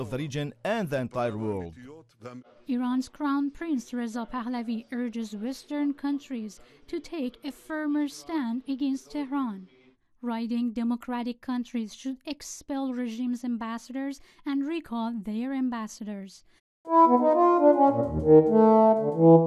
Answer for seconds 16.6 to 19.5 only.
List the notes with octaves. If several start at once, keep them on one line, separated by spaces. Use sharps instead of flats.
E4
B3
D#4
F4
D4
C#4
A#2
D#2
D#3
A3
D3
E3